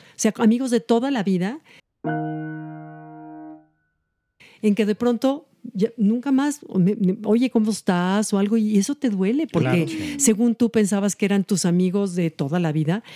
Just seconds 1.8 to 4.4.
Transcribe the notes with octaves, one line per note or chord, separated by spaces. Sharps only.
D#3 F5 F#6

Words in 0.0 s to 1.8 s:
sea, amigos de toda la vida,